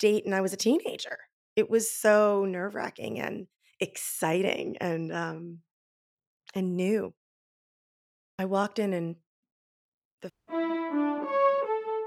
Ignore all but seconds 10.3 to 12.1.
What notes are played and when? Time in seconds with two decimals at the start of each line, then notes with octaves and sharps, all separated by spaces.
10.51 E4
10.93 D4
11.26 C#5
11.67 A4